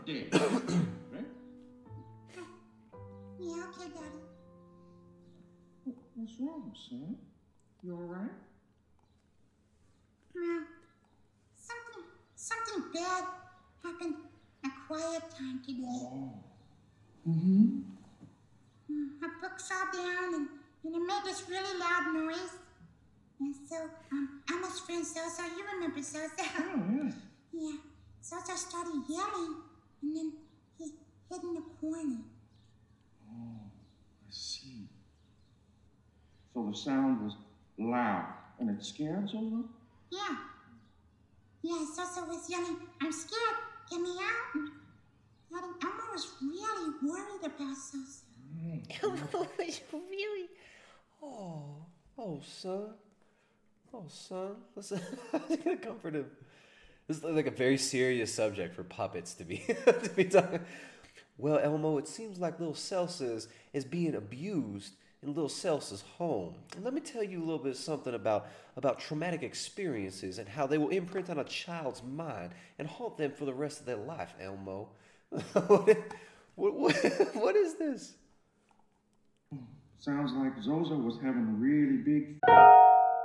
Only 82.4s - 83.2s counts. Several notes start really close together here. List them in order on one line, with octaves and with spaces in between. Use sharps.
F#5 A#4 F5 D#5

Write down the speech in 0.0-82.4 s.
day. right? Yeah, okay, Daddy. What's wrong, son? You all right? Well, something, something bad happened a quiet time today. Oh. Mm-hmm. My books all down and, and it made this really loud noise. And so, um, Emma's friend Sosa, you remember Sosa? Oh, yeah. yeah. Sosa started yelling and then he hid in the corner. Oh, I see. So the sound was loud and it scared Zola? Yeah. Yeah, Sosa was yelling, I'm scared, get me out. And Emma was really worried about Sosa. Mm-hmm. really? Oh, oh, son. Oh, son. Listen, I'm gonna comfort him. This is like a very serious subject for puppets to be to be talking. Well, Elmo, it seems like little Celsus is being abused in little Celsus' home. And let me tell you a little bit something about about traumatic experiences and how they will imprint on a child's mind and haunt them for the rest of their life. Elmo, what, what, what is this? Sounds like Zosa was having really big